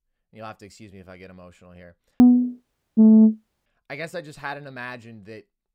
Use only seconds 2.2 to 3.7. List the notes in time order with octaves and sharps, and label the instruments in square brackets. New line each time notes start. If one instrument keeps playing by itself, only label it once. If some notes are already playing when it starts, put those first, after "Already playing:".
Already playing: [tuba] B3
A3